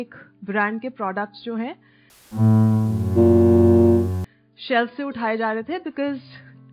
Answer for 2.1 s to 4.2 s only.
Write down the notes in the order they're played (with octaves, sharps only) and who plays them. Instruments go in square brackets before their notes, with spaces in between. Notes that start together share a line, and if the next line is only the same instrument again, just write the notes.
[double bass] A2
F#2
[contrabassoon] A#2